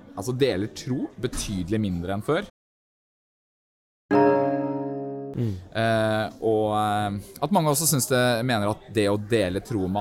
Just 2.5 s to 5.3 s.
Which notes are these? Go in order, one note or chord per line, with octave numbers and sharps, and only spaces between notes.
C#3 G#3 D4 A#4 A#5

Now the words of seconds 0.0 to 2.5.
Altså deler tro betydelig mindre enn før.